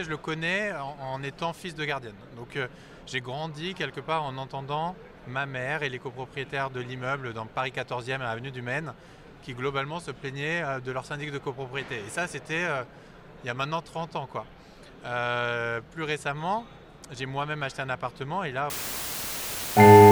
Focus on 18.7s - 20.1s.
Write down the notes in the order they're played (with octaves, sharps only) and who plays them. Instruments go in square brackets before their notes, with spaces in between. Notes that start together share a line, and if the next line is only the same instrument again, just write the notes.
[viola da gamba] G#2 [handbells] F#5 A5 C7